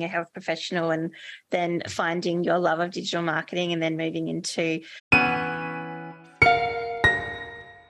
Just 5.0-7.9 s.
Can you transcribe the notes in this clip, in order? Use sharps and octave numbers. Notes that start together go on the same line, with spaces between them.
E3 B3 C#4 D#7
A#4 F5 C#7
A#6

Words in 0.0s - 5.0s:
a health professional and then finding your love of digital marketing and then moving into